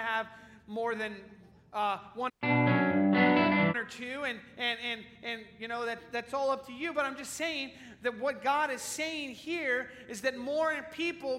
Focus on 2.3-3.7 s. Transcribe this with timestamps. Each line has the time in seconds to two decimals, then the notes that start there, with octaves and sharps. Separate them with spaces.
2.43 B2 D4
2.66 F#3 C#4
2.90 G2
3.13 F#3 B3 D4
3.36 G2 E4
3.52 D4
3.59 E3